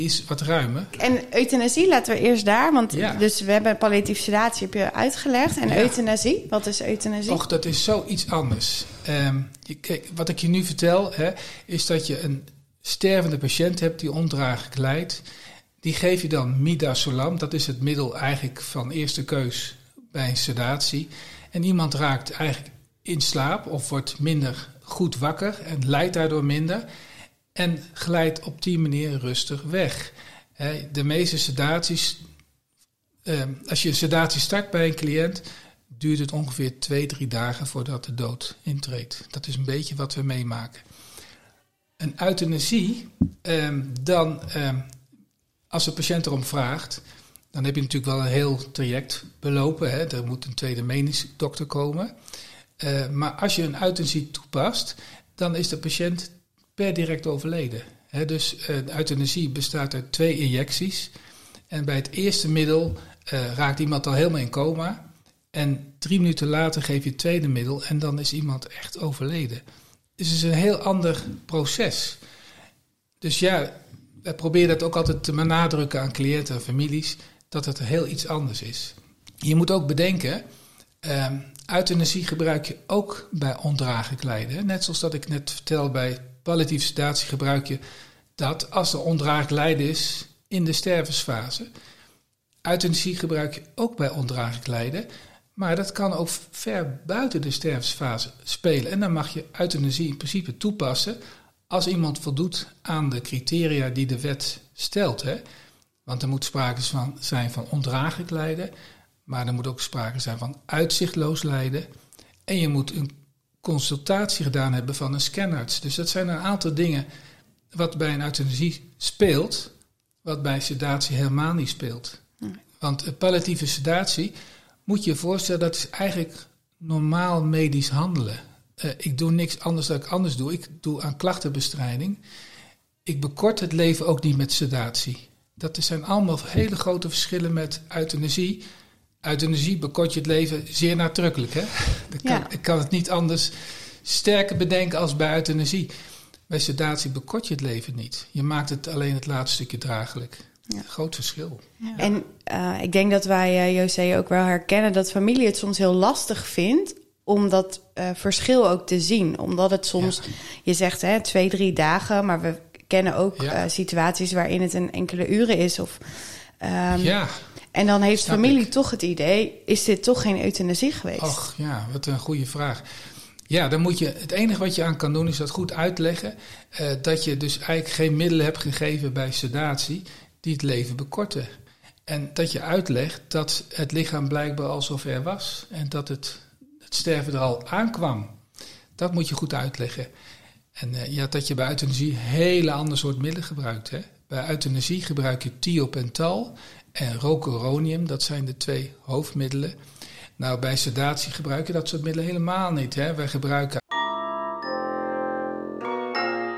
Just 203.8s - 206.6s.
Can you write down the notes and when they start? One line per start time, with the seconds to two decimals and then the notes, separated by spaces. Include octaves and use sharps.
203.91 C#2 E4 A#5 D6
204.63 F1 C4 A6
205.81 B2 A#3 C#6
206.15 A#2 C4 G#4 F5 E6 A#6